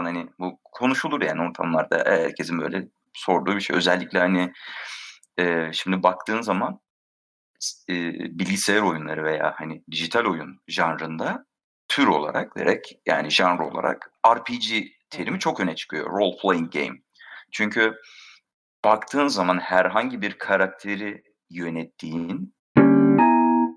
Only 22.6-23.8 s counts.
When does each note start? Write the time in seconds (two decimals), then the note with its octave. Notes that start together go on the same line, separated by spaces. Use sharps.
22.77 D3 G3 A#3 C#4
23.18 B3 E4 G#5 A#5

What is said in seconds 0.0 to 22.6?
hani bu konuşulur yani ortamlarda herkesin böyle sorduğu bir şey. Özellikle hani e, şimdi baktığın zaman e, bilgisayar oyunları veya hani dijital oyun janrında tür olarak direkt yani janr olarak RPG terimi çok öne çıkıyor. Role playing game. Çünkü baktığın zaman herhangi bir karakteri yönettiğin